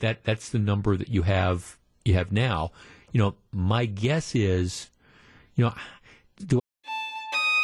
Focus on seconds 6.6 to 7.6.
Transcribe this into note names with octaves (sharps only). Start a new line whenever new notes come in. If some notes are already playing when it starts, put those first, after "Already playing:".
A5
D#6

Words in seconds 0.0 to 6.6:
that, that's the number that you have, you have now. You know, my guess is, you know, do